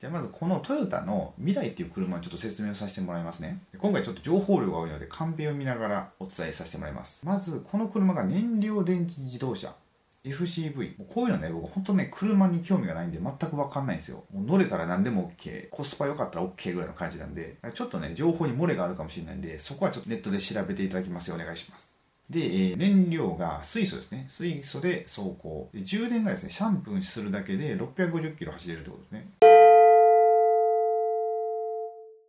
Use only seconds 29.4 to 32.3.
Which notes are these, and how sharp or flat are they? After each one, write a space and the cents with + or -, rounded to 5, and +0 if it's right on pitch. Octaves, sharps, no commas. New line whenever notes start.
A4 +0 F5 +0